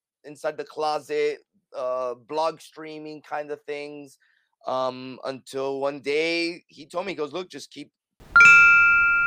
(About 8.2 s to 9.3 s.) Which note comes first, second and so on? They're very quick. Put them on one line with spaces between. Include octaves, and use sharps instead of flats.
F6 D7 E7